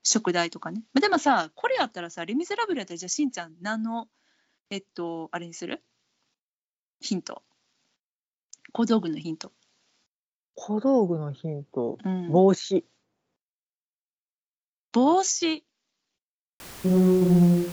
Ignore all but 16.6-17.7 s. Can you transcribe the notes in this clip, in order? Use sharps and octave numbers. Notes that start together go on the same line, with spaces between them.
F#3
F3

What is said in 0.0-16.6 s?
食材とかねまあでもさこれやったらさ「レ・ミゼラブル」やったらじゃあしんちゃん何のえっとあれにする？ヒント小道具のヒント、小道具のヒント。うん、帽子。帽子。